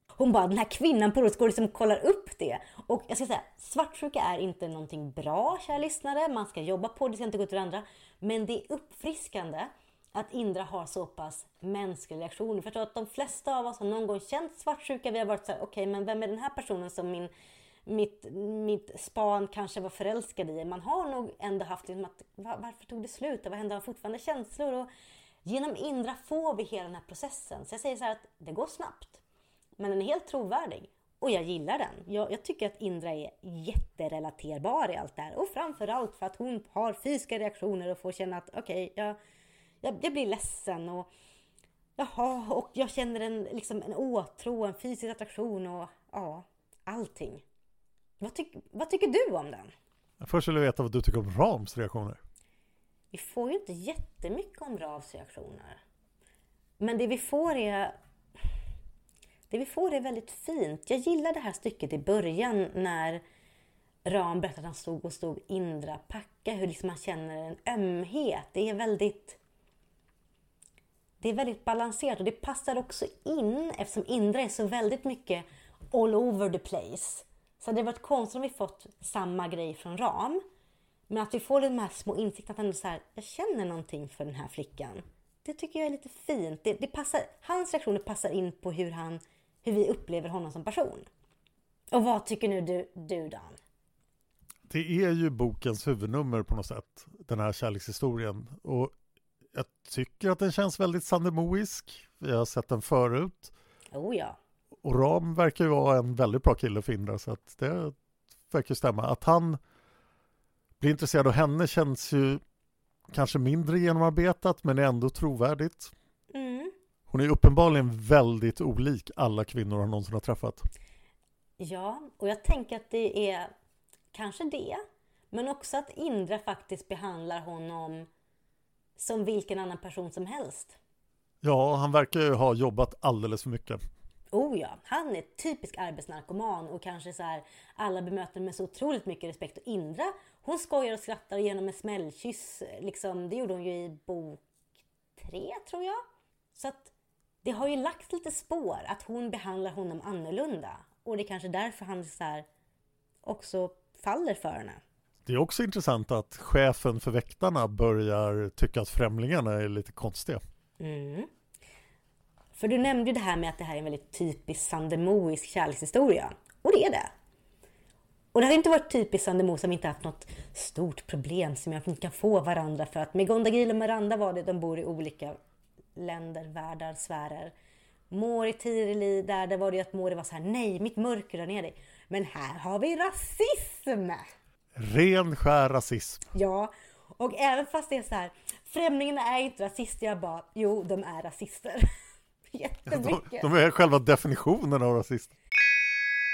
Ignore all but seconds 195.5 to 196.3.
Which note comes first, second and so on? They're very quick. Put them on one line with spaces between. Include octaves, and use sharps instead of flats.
C#7 D#7 G#6 B6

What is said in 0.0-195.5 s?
Hon bara, den här kvinnan på Rosgård liksom kollar upp det. Och jag ska säga, svartsjuka är inte någonting bra, kära lyssnare. Man ska jobba på det, ska inte gå till andra. Men det är uppfriskande att Indra har så pass mänskliga reaktioner. För jag tror att de flesta av oss har någon gång känt svartsjuka. Vi har varit så här, okej, okay, men vem är den här personen som min, mitt, mitt span kanske var förälskad i? Man har nog ändå haft liksom att, varför tog det slut? Vad hände? Har fortfarande känslor? Och genom Indra får vi hela den här processen. Så jag säger så här att det går snabbt. Men den är helt trovärdig. Och jag gillar den. Jag, jag, tycker att Indra är jätterelaterbar i allt det här. Och framförallt för att hon har fysiska reaktioner och får känna att okej, okay, jag, jag, jag, blir ledsen och jaha, och jag känner en, liksom en åtrå, en fysisk attraktion och ja, allting. Vad, tyck, vad tycker du om den? Först vill jag veta vad du tycker om Rams reaktioner. Vi får ju inte jättemycket om Rams reaktioner. Men det vi får är det vi får är väldigt fint. Jag gillar det här stycket i början när Ram berättar att han stod och stod Indra packa, hur liksom man känner en ömhet. Det är väldigt det är väldigt balanserat och det passar också in eftersom Indra är så väldigt mycket all over the place. Så det hade varit konstigt om vi fått samma grej från Ram. Men att vi får de här små insikterna att ändå så här, jag känner någonting för den här flickan. Det tycker jag är lite fint. Det, det passar, hans reaktioner passar in på hur han hur vi upplever honom som person. Och vad tycker nu du, du Dan? Det är ju bokens huvudnummer på något sätt, den här kärlekshistorien. Och jag tycker att den känns väldigt sandemoisk. Vi har sett den förut. Oh ja. Och Ram verkar ju vara en väldigt bra kille för Indra, så att det verkar stämma. Att han blir intresserad av henne känns ju kanske mindre genomarbetat, men är ändå trovärdigt. Mm. Hon är uppenbarligen väldigt olik alla kvinnor han någonsin har träffat. Ja, och jag tänker att det är kanske det, men också att Indra faktiskt behandlar honom som vilken annan person som helst. Ja, han verkar ju ha jobbat alldeles för mycket. Oh ja, han är typisk arbetsnarkoman och kanske så här alla bemöter med så otroligt mycket respekt. Och Indra, hon skojar och skrattar genom en smällkyss. Liksom, det gjorde hon ju i bok tre, tror jag. Så att det har ju lagt lite spår att hon behandlar honom annorlunda. Och det är kanske därför han så här också faller för henne. Det är också intressant att chefen för väktarna börjar tycka att främlingarna är lite konstiga. Mm. För du nämnde ju det här med att det här är en väldigt typisk sandemoisk kärlekshistoria. Och det är det. Och det hade inte varit typiskt Sandemo som inte haft något stort problem som jag inte kan få varandra för att med Gondagil och Miranda var det, de bor i olika länder, världar, sfärer. Mori Tirili, där, där var det ju att Mori var så här, nej, mitt mörker drar ner dig. Men här har vi rasism! Ren skär rasism. Ja, och även fast det är så här, främlingarna är inte rasister, jag bara, jo, de är rasister. Jättemycket. De, de är själva definitionen av rasister.